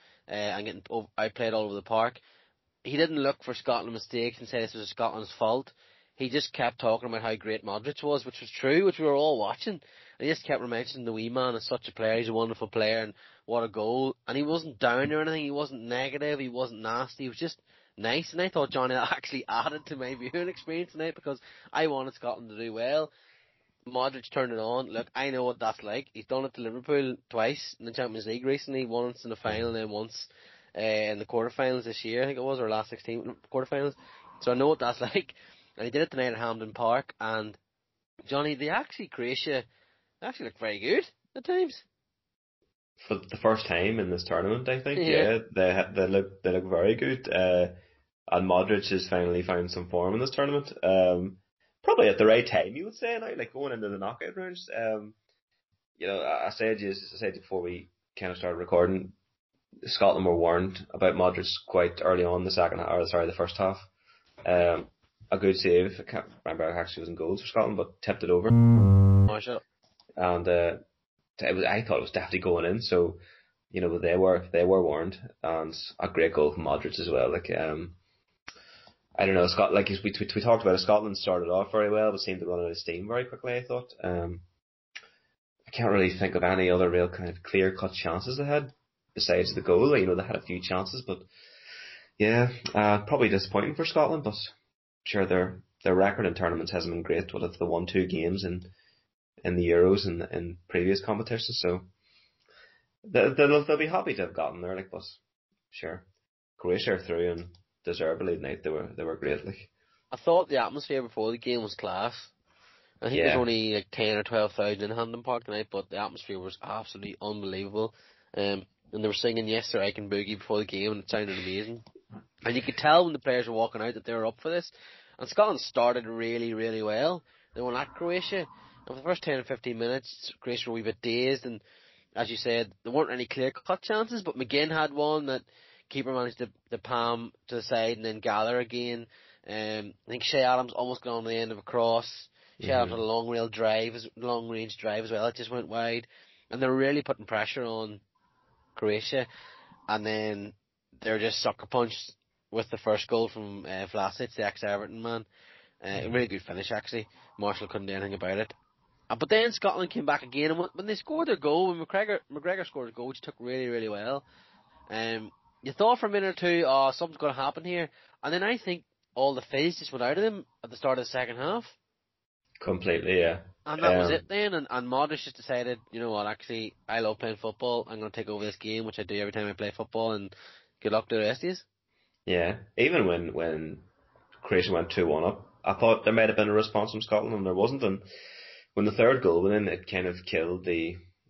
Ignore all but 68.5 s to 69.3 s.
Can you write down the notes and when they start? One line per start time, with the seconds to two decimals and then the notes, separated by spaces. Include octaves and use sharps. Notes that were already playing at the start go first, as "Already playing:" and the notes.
Already playing: A#2
68.79 G2